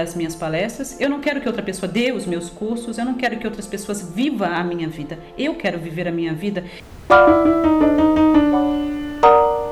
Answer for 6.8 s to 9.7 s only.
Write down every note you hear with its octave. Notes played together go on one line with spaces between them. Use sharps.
F4 D5 F#5 B5 D6 F6
E4
E4
D#4
D4 A4 C5 D#5
D#4
D#4
D4
C#5 F#5 B5 D6
A#4 D5 F#5 A#5 D#6